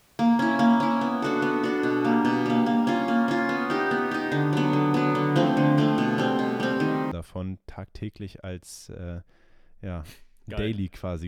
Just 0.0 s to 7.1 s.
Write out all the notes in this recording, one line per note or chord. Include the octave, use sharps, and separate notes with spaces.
A#3
C#4 E4
A#3
C#4 E4
B3
D4 F#4 A4
B3
D4 F#4 A4
B2
G3 A#3
B2
G3 A#3
A#3
C#4 F4
A#3
C#4 F4
B3
D#4 G4
B3
D#4 G4
D3
F#3 B3
D3
F#3 B3
D3
F3 A3 C4
D3
F3 A3 C4
B2
G3 C4
B2
G3 C4
D#3